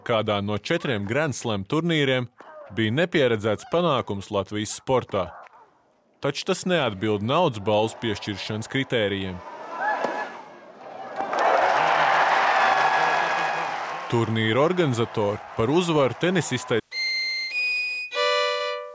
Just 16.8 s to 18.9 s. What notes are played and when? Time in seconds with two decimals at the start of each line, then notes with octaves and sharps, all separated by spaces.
16.94 C7
17.54 D#7
18.12 B4 D5